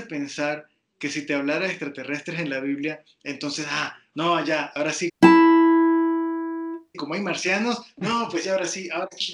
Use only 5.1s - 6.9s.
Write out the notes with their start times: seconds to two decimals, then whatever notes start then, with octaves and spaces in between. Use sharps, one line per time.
5.23 E4 A5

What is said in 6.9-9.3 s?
como hay marcianos, no, pues ya ahora sí, ahora sí